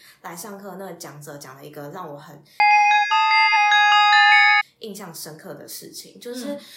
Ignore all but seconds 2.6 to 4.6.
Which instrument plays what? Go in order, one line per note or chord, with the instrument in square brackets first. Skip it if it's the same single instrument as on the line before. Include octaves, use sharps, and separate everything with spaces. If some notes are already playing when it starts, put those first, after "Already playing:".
Already playing: [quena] G#5 [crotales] C7
[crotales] D#7
G#6
[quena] A5 [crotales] D#6
[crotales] C7
[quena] A5 [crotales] D#7
[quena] G#5
[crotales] G#6
D#6
A6
C#7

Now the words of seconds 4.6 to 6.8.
印象深刻的事情，就是、嗯